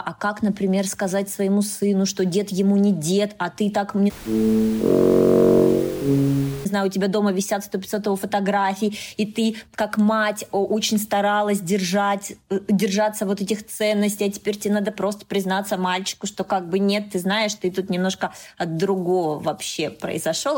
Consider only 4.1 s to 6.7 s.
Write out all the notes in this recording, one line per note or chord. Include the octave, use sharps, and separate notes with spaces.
A2
F#1
C#3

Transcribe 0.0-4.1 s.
А как, например, сказать своему сыну, что дед ему не дед, а ты так, не